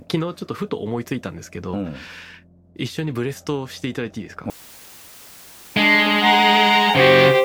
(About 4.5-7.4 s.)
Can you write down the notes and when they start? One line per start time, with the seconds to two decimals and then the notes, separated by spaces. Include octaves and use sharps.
5.77 G#3 D4
6.23 F#5 A#5
6.96 C#3 F#4 G4 C5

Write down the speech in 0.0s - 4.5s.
昨日ちょっとふと思いついたんですけど、うん。一緒にブレストをしていただいていいですか？